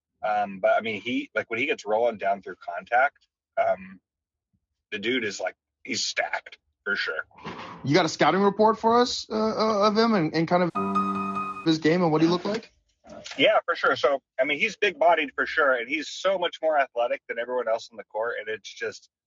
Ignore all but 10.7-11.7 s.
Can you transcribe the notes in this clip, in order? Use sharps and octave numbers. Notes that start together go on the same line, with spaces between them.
G2 G3 D#6
D#6
D#6
D#6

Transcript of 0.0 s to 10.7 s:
Um, but I mean, he like when he gets rolling down through contact, um, the dude is like he's stacked for sure. You got a scouting report for us uh, uh of him and, and kind of